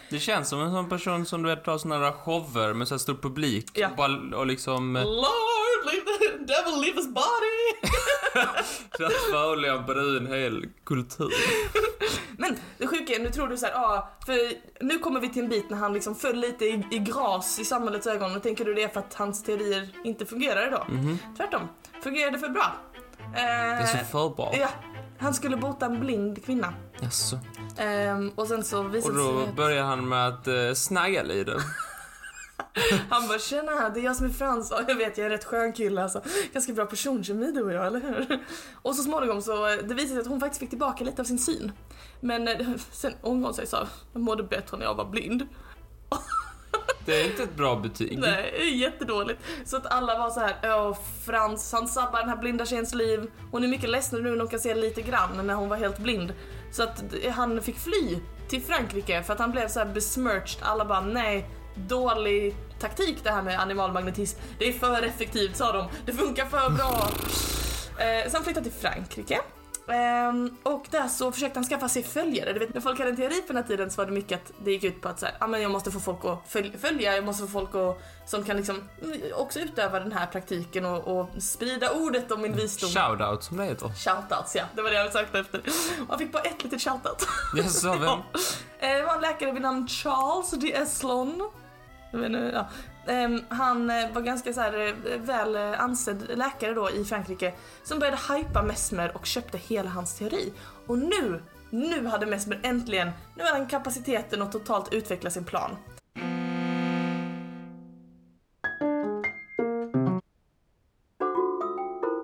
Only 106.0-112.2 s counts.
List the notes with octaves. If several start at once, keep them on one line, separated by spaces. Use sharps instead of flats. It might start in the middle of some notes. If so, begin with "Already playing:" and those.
F3 B3
G#6
D4
G#3
C7
A#3
C3
F#3
D4 F#4 A4 C5 F#5 D6
F4 F#4 A4
E5 D#6 E6
G5
E4 F4 A4 A#4 C5